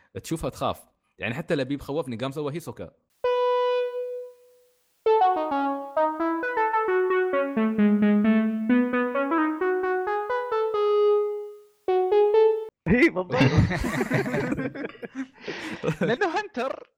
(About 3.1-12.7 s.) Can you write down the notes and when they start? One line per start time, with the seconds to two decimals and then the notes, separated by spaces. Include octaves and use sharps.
3.24 B4
5.06 A4
5.21 F#4
5.36 D#4
5.51 C#4
5.96 D#4
6.20 E4
6.43 B4
6.57 A4
6.73 A4
6.88 F#4
7.10 F#4
7.33 C#4
7.57 A3
7.78 G#3
8.02 G#3
8.24 A3
8.69 B3
8.93 B3
9.15 C#4
9.31 E4
9.38 D#4
9.61 F#4
9.83 F#4
10.07 G#4
10.30 B4
10.52 A4
10.74 G#4
11.88 F#4
12.12 G#4
12.34 A4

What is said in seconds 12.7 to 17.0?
اي بالضبط. لأنه Hunter